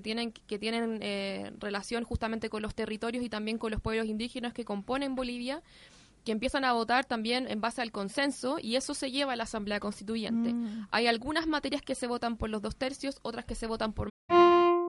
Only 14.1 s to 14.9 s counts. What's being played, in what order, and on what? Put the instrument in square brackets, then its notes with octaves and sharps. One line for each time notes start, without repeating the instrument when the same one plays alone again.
[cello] F4